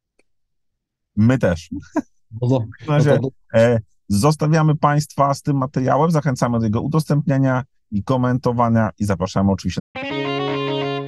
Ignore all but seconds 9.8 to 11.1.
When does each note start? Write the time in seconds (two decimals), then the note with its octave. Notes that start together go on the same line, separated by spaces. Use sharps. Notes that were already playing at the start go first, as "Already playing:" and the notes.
9.96 C4
10.03 C#4
10.11 C#3 D#4
10.25 F4
10.39 F#4
10.47 D#4
10.53 F4
10.67 D#4
10.82 F4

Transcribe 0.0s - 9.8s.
My też. No razie, e, zostawiamy Państwa z tym materiałem, zachęcamy do jego udostępniania i komentowania i zapraszamy oczywiście